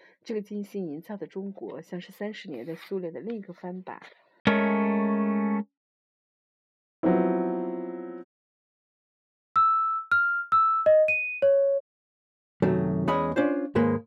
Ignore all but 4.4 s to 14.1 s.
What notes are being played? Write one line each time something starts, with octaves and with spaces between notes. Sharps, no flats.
G#3 A3 C#4 A#4 C#5
F3 F#3 B3 C4 E4
E6
F6
E6
D#5
D#7
C#5
F#2 C3 D#3 F#3 A3
E2 G#3 C#4 G#4 D#5 B5
C#4 D4 F4 C5
D#2 G#2 G#3 A#3 B4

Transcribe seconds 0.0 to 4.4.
这个精心营造的中国，像是三十年代苏联的另一个翻版。